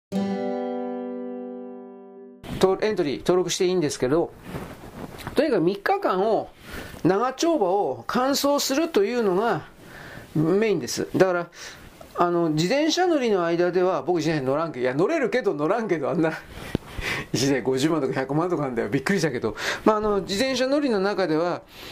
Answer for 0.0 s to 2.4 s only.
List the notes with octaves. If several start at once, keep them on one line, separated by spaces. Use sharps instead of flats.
G3 B3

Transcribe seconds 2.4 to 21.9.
エントリー登録していいんですけど、とにかく3日間を、長丁場を完走するというのがメインです。だから、あの、自転車乗りの間では、僕自転車乗らんけど、いや、乗れるけど乗らんけど、あんな 1台50万とか100万とかなんだよ。びっくりしたけど。まあ、あの、自転車乗りの中では、